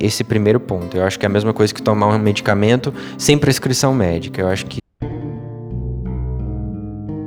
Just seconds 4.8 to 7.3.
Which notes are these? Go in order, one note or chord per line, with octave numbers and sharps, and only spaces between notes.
A#2 D3
D#3
D3
A#2
B1
B1
G#2
G#2
D#3